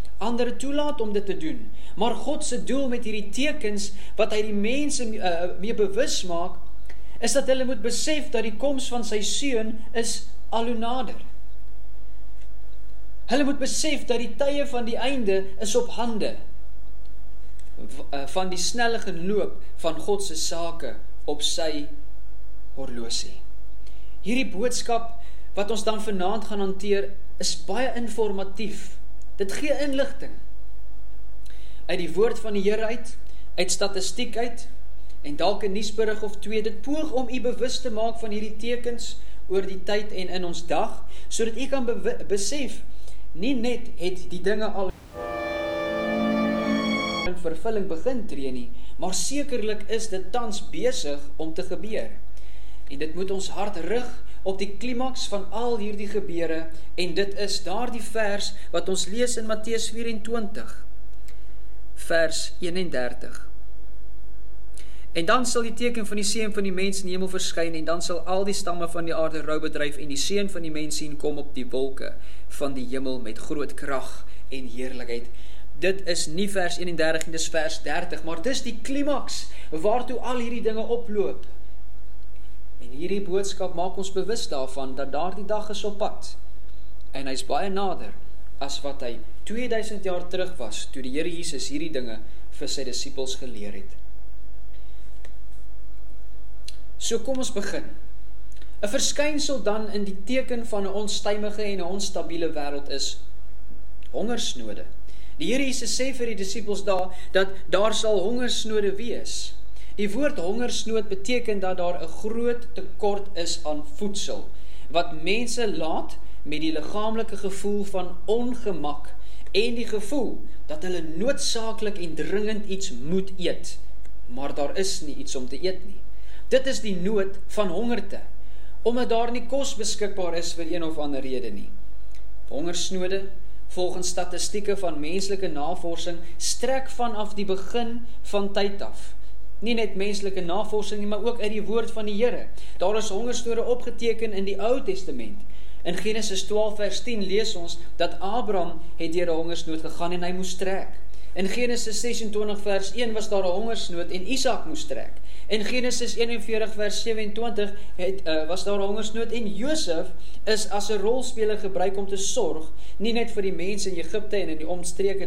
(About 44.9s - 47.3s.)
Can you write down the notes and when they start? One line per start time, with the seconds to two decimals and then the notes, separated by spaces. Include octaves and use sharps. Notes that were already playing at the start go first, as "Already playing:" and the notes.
45.13 F2 E3 F3 D5
45.84 A3 C#4
46.53 C#6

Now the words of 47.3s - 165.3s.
in vervulling begin tree nie, maar sekerlik is dit tans besig om te gebeur. En dit moet ons hart rig op die klimaks van al hierdie gebeure en dit is daardie vers wat ons lees in Matteus 24 vers 31. En dan sal die teken van die seun van die mens in die hemel verskyn en dan sal al die stamme van die aarde rou bedryf en die seun van die mens sien kom op die wolke van die hemel met groot krag en heerlikheid. Dit is nie vers 31 en dis vers 30, maar dis die klimaks waartoe al hierdie dinge oploop. En hierdie boodskap maak ons bewus daarvan dat daardie dag is op pad. En hy's baie nader as wat hy 2000 jaar terug was toe die Here Jesus hierdie dinge vir sy disippels geleer het. So kom ons begin. 'n Verskynsel dan in die teken van 'n onstuimige en 'n onstabiele wêreld is hongersnode. Die Here Jesus sê vir die disippels daar dat daar sal hongersnode wees. Die woord hongersnood beteken dat daar 'n groot tekort is aan voedsel wat mense laat met die liggaamlike gevoel van ongemak en die gevoel dat hulle noodsaaklik en dringend iets moet eet, maar daar is nie iets om te eet nie. Dit is die nood van hongerte, omdat daar nie kos beskikbaar is vir een of ander rede nie. Hongersnode, volgens statistieke van menslike navorsing, strek vanaf die begin van tyd af nie net menslike navorsing nie, maar ook uit die woord van die Here. Daar is hongersnode opgeteken in die Ou Testament. In Genesis 12 vers 10 lees ons dat Abraham het deur 'n hongersnood gegaan en hy moes trek. In Genesis 26 vers 1 was daar 'n hongersnood en Isak moes trek. In Genesis 41 vers 27 het uh, was daar 'n hongersnood en Josef is as 'n rolspeler gebruik om te sorg nie net vir die mense in Egipte en in die omstreke